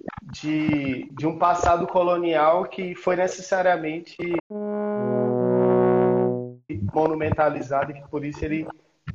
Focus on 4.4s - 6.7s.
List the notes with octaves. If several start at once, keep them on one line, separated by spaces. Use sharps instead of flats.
G#3
B2
F#3